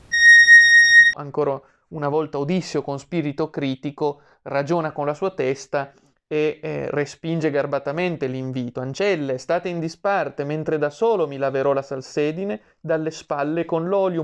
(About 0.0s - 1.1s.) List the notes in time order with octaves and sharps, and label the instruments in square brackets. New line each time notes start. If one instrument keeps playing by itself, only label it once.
[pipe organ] A#6